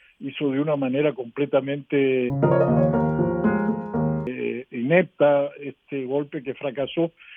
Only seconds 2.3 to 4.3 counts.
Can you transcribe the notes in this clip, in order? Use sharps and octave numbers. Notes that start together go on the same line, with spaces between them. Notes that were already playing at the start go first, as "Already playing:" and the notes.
Already playing: C#3
F3 A#4 D#5
C#5
A#4 D#5
D#2
C#5
D#2 A#4
F3
G#3
G#3
D#2 A#4